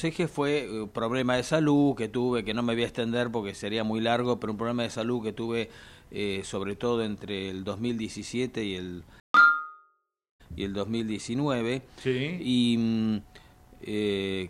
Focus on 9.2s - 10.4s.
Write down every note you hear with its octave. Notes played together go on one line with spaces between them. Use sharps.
D#6 F6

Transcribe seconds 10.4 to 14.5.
y el 2019. Sí. Y mm, eh,